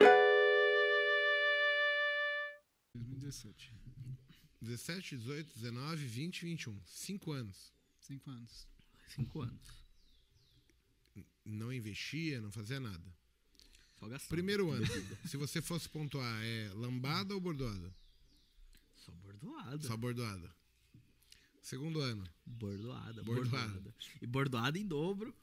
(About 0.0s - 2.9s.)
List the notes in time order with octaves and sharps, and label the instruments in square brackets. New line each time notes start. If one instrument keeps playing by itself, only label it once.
[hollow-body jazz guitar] G#4 B4 F#5 [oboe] D5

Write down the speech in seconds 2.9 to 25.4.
2017. 17, 18, 19, 20, 21. Cinco anos. Cinco anos. Cinco anos. Não investia, não fazia nada. Só gastando. Primeiro ano, se você fosse pontuar, é lambada ou bordoada? Só bordoada. Só bordoada. Segundo ano. Bordoada, Bordoada. bordoada. E bordoada em dobro.